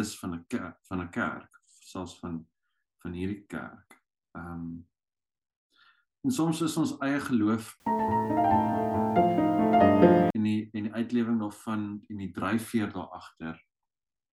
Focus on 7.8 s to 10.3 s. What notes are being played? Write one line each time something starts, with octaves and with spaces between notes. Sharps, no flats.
A3 A#5
A5
A2 A#5
D#4 D#5
F5
G5
A2 A5
A3
A2
F3 F5
D#4
A3
F5
G2 D#5
F3